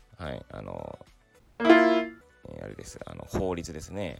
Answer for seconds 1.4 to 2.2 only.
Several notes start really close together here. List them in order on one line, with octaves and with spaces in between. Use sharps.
A#3 E4 F4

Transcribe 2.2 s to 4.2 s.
あれです、あの、法律ですね。